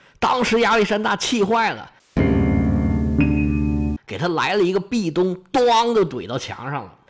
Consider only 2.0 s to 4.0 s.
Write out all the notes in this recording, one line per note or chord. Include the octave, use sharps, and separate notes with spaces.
F#1 D2 G2 C3 C7
D3 D#7